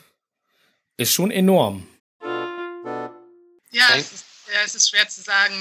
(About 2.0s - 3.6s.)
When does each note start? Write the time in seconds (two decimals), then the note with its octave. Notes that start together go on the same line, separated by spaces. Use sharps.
2.22 B2 B3 D4 F4 A4
2.84 B2 B3 D4 A4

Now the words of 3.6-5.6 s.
Ja es, ist, ja, es ist schwer zu sagen.